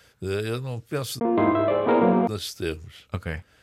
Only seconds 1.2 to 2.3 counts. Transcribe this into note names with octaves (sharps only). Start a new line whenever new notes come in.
A#3 F4
G#2 D#4 E4 G4 C6
E5
G#4 C5 D5
A#3 B3 E4 G#4 A#4
F#3 A#3